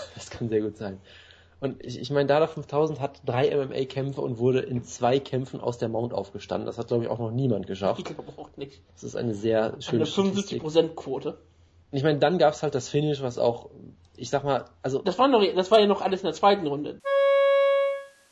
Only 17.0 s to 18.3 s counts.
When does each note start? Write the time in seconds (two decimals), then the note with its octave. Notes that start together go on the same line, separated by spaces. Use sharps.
17.06 C#5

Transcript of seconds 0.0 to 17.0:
das kann sehr gut sein. Und ich, ich meine, Dada 5000 hat drei MMA-Kämpfe und wurde in zwei Kämpfen aus der Mount aufgestanden. Das hat, glaube ich, auch noch niemand Ich geschafft. glaube auch nicht. Das ist eine sehr schöne Eine Statistik. 75%-Quote. Und Ich meine, dann gab es halt das Finish, was auch, ich sag mal, also Das war noch, das war ja noch alles in der zweiten Runde.